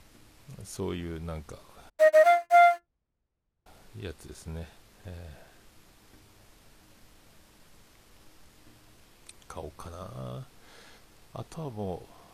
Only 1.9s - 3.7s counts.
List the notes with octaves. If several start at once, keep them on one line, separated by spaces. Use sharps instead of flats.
D#5
D#5
F5
F5